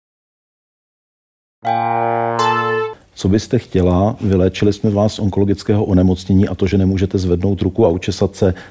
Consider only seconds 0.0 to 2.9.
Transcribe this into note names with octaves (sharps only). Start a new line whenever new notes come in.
A#2 F5 G5 G#5
A4 A5 C6